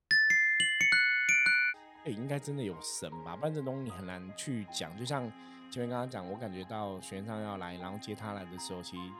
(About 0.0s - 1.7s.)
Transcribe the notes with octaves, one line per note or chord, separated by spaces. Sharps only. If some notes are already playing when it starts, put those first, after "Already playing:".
A6
C7
F#7
C#7
F#6
D7
F#6